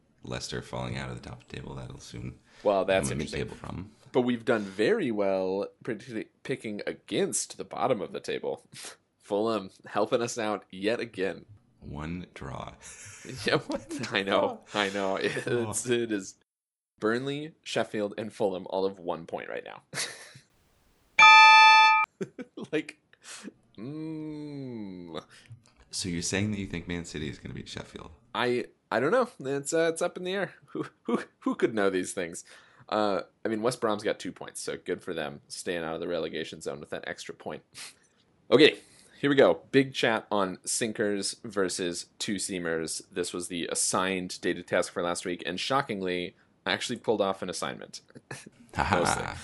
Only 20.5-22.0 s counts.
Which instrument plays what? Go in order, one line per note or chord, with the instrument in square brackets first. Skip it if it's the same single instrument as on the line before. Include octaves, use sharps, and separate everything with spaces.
[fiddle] A5 [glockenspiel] D#6 D7